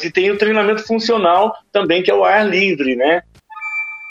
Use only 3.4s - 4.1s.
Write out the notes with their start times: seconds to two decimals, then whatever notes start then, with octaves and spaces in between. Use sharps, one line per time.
3.50 A5
3.55 D#6
3.61 D7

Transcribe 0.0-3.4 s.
E tem o treinamento funcional também, que é o ar livre, né?